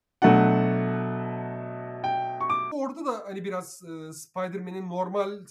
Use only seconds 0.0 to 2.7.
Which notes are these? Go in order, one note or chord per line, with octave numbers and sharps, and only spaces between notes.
B2 F#3 A3 D4 F#5
G5
C#6
D6